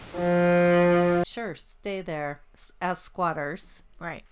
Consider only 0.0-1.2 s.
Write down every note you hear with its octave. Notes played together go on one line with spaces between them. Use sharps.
F3